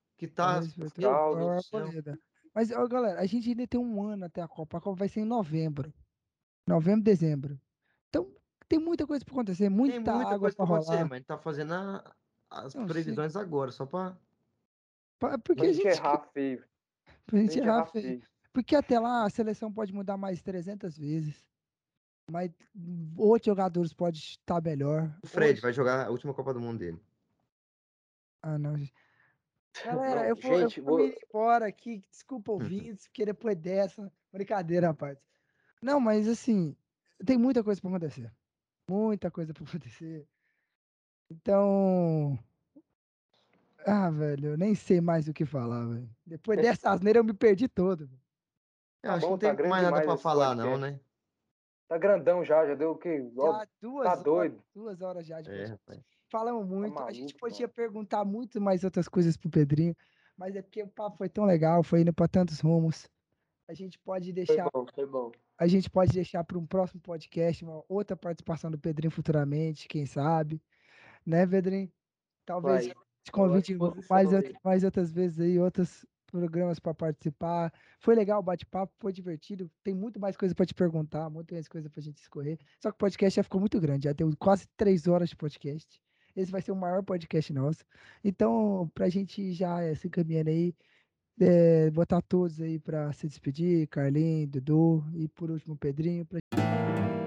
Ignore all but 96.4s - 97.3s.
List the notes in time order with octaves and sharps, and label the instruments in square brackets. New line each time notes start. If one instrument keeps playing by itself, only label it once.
[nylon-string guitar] A#2
[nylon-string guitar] A2 [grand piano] E3
[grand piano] A#3
G3
[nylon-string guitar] G2
[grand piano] A#3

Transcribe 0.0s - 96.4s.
que tá. Mas, ó, galera, a gente ainda tem um ano até a Copa. A Copa vai ser em novembro. Novembro, dezembro. Então, tem muita coisa pra acontecer, muita, tem muita água coisa pra, pra rolar. acontecer, mas tá fazendo a, as não, previsões sim. agora, só pra... pra porque pra a gente errar feio. Pra gente errar feio. Porque até lá a seleção pode mudar mais 300 vezes. Mas outros jogadores podem estar melhor. O Fred Hoje... vai jogar a última Copa do Mundo dele. Ah, não. Galera, não, eu vou, gente, eu vou, vou... ir embora aqui. Desculpa uhum. ouvintes, porque depois dessa. Brincadeira, rapaz. Não, mas assim, tem muita coisa para acontecer. Muita coisa para acontecer. Então. Ah, velho, eu nem sei mais o que falar, velho. Depois dessa asneira eu me perdi todo. Eu acho tá bom, que não tem tá mais nada para falar, não, né? Tá grandão já, já deu o quê? Já duas tá doido. Horas, duas horas já de é, Falamos tá muito. Tá maluco, a gente podia mano. perguntar muito mais outras coisas pro Pedrinho, mas é porque o papo foi tão legal, foi indo para tantos rumos. A gente pode deixar. Foi bom, foi bom. A gente pode deixar para um próximo podcast, uma outra participação do Pedrinho futuramente, quem sabe. Né, Pedrinho? Talvez Vai. te convite mais, mais outras vezes aí, outros programas para participar. Foi legal o bate-papo, foi divertido. Tem muito mais coisa para te perguntar, muito mais coisa para a gente escorrer. Só que o podcast já ficou muito grande, já deu quase três horas de podcast. Esse vai ser o maior podcast nosso. Então, para a gente já se encaminhando aí, é, botar todos aí para se despedir, Carlinhos, Dudu e por último Pedrinho, para a